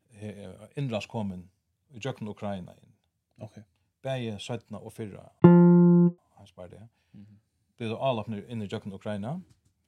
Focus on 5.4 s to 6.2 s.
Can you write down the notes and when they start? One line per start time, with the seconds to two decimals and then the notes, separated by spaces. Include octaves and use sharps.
5.44 F3